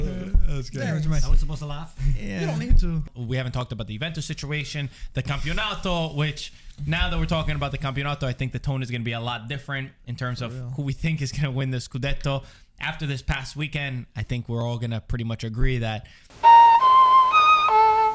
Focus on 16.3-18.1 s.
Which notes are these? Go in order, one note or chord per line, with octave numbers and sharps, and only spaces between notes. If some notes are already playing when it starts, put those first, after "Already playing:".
A#5
C6
D#6
A4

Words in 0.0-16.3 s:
That's good. That was my- I was supposed to laugh. You don't need to. We haven't talked about the Juventus situation, the Campionato, which now that we're talking about the Campionato, I think the tone is going to be a lot different in terms of who we think is going to win the Scudetto. After this past weekend, I think we're all going to pretty much agree that